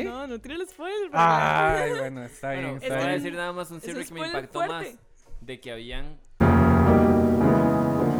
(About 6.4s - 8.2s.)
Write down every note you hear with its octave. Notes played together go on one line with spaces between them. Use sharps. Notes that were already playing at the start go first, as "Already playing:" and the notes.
Already playing: F1 D#2 C#3 F3
B2 G3 A#3 D#4 G4
C#3 E3 G#3 B3
D3 F3 A#3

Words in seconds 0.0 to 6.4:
No, no tire el spoiler. Ay, bueno, está bien. Bueno, está voy a bien. decir nada más un cierre que me impactó fuerte. más. De que habían